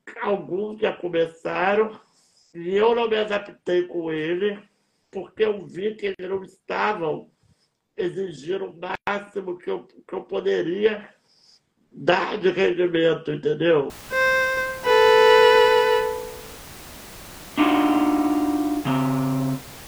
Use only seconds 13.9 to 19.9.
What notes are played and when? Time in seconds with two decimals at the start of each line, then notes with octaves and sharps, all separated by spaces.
14.13 C5
14.85 A4 B4
17.58 D4 D#4 F4 F#4
18.85 C#3 C4